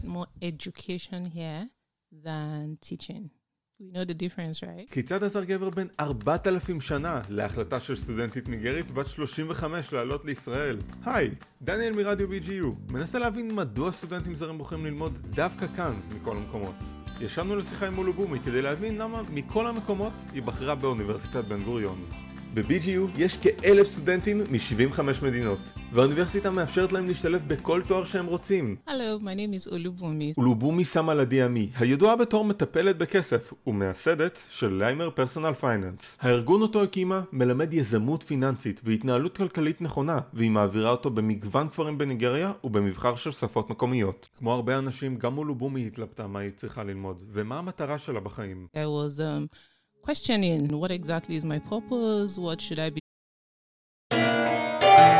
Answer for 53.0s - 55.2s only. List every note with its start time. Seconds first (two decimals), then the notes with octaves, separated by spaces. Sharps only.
54.11 A#3 D4 E4
54.46 D#4
54.81 F4 G4 D5
54.97 E3 A3